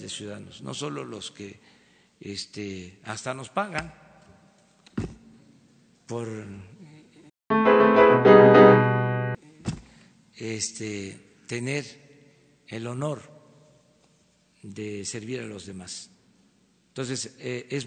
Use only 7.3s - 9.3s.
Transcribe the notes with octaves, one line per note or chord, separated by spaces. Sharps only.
A3
C4 E4 G#4 B4
A3
C4 E4 G#4 B4
B2
G3 B3 D#4 G#4
B2
G3 B3 D#4 G#4
B2